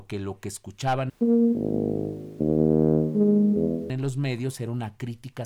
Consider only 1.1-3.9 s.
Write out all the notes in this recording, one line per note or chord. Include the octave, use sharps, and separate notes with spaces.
A#3
G#1
D#2
G#3
E2